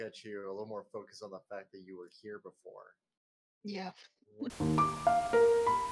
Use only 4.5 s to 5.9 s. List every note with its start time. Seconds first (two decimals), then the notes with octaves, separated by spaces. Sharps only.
4.60 D#2
4.78 D6
5.07 F5
5.33 A#4
5.66 B5